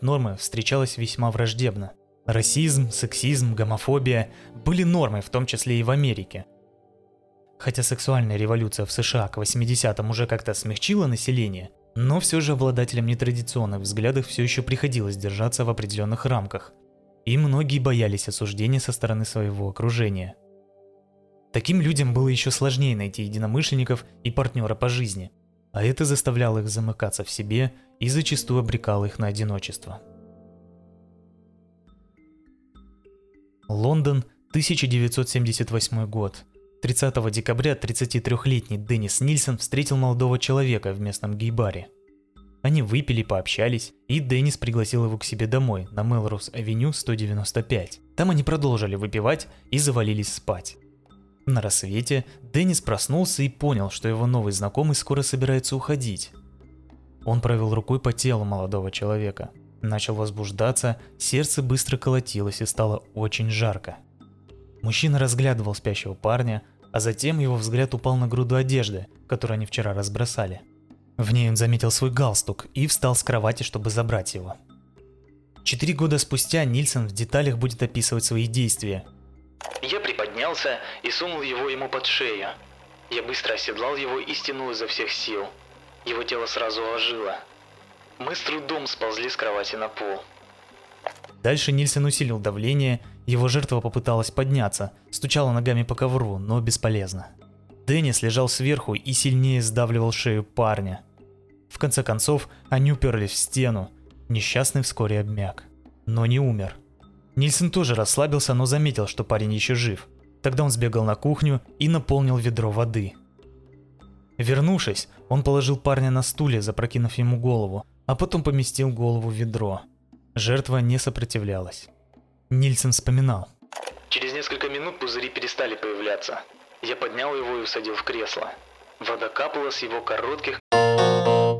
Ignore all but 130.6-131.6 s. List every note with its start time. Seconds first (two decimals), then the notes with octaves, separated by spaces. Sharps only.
130.72 A#2 F4
130.98 F3 F#4
131.26 A#2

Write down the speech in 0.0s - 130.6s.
нормы встречалось весьма враждебно. Расизм, сексизм, гомофобия были нормой, в том числе и в Америке. Хотя сексуальная революция в США к 80-м уже как-то смягчила население, но все же обладателям нетрадиционных взглядов все еще приходилось держаться в определенных рамках. И многие боялись осуждения со стороны своего окружения. Таким людям было еще сложнее найти единомышленников и партнера по жизни– а это заставляло их замыкаться в себе и зачастую обрекало их на одиночество. Лондон, 1978 год. 30 декабря 33-летний Деннис Нильсон встретил молодого человека в местном гей-баре. Они выпили, пообщались, и Деннис пригласил его к себе домой на Мелроуз-авеню 195. Там они продолжили выпивать и завалились спать. На рассвете Деннис проснулся и понял, что его новый знакомый скоро собирается уходить. Он провел рукой по телу молодого человека. Начал возбуждаться, сердце быстро колотилось и стало очень жарко. Мужчина разглядывал спящего парня, а затем его взгляд упал на груду одежды, которую они вчера разбросали. В ней он заметил свой галстук и встал с кровати, чтобы забрать его. Четыре года спустя Нильсон в деталях будет описывать свои действия. Я приподнялся и сунул его ему под шею. Я быстро оседлал его и стянул изо всех сил. Его тело сразу ожило. Мы с трудом сползли с кровати на пол. Дальше Нильсон усилил давление, его жертва попыталась подняться, стучала ногами по ковру, но бесполезно. Деннис лежал сверху и сильнее сдавливал шею парня. В конце концов, они уперлись в стену. Несчастный вскоре обмяк. Но не умер. Нильсон тоже расслабился, но заметил, что парень еще жив. Тогда он сбегал на кухню и наполнил ведро воды. Вернувшись, он положил парня на стуле, запрокинув ему голову, а потом поместил голову в ведро. Жертва не сопротивлялась. Нильсон вспоминал. Через несколько минут пузыри перестали появляться. Я поднял его и усадил в кресло. Вода капала с его коротких